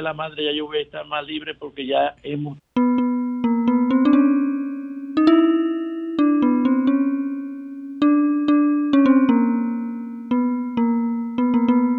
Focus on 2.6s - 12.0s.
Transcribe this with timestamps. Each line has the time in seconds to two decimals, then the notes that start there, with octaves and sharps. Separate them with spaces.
2.76 B3
2.98 B3
3.44 A#3
3.68 B3
3.90 C4
4.05 D4
4.13 C#4
5.17 D#4
5.27 E4
6.19 D4
6.42 B3
6.65 C4
6.87 C#4
8.02 D4
8.48 D4
8.93 C#4
9.06 C4
9.29 A#3
10.31 B3
10.77 A#3
11.38 B3
11.54 A#3
11.68 B3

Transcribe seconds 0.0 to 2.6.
de la Madre, ya yo voy a estar más libre porque ya hemos